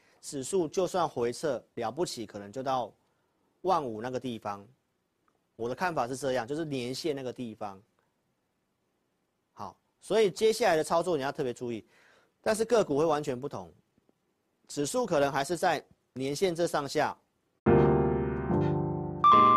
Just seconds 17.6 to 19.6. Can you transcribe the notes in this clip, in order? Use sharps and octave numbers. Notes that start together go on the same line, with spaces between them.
D2 C3 G3 A#3 F4
G2 D3 F3
D6
A#2 G#3 D#4 G4 C6